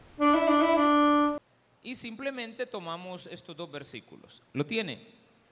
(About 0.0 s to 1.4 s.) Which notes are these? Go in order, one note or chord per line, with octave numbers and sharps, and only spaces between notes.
D4
E4
D4
E4
D4